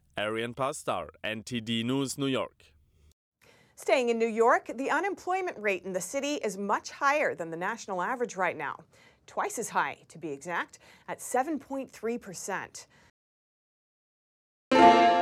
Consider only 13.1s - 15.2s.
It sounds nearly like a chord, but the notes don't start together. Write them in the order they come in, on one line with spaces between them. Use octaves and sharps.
C4 A4 F4 A#3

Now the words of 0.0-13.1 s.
Arian Pastar, NTD News, New York. Staying in New York, the unemployment rate in the city is much higher than the national average right now. Twice as high, to be exact, at 7.3%.